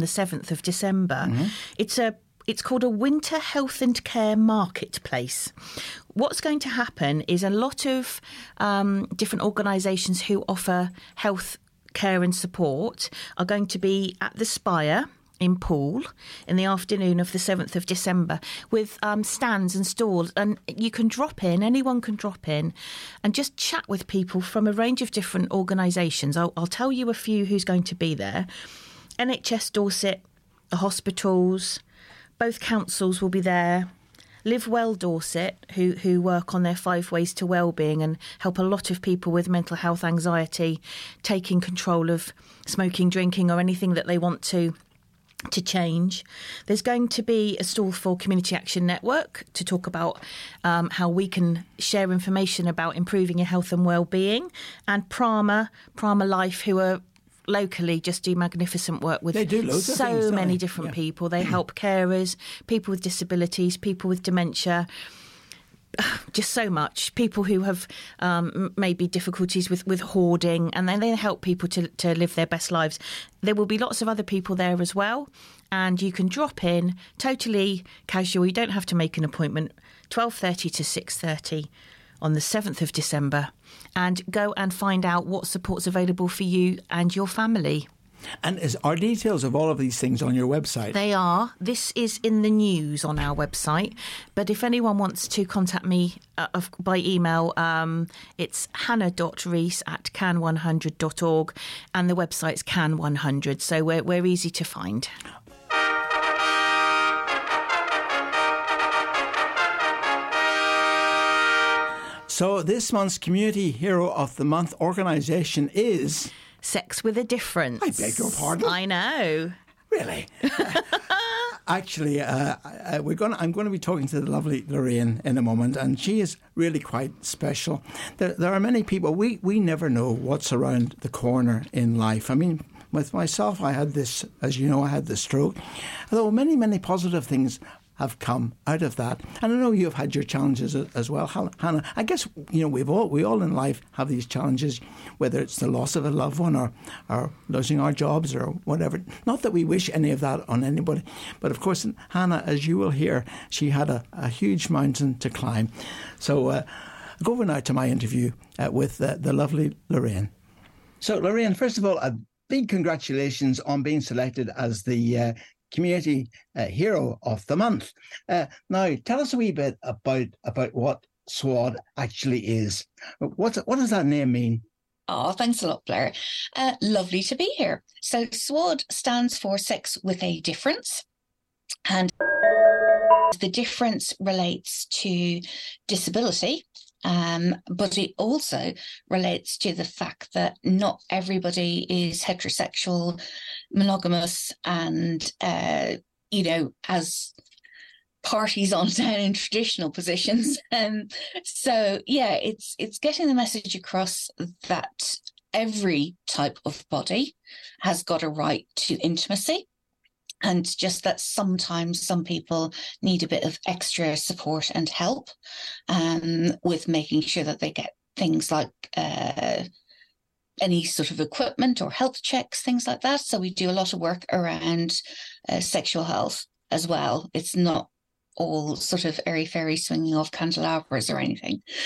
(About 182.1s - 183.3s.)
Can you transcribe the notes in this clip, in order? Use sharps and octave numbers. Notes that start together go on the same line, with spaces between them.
E4 D5
E5
A4
D5
A4
E5
A4 B5